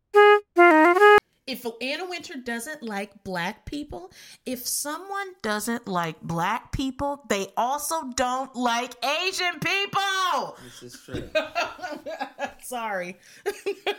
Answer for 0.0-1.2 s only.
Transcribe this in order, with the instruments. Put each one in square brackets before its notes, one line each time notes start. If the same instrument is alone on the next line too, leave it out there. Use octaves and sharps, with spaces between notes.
[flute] G#4
F4
D#4
F4
F#4
G#4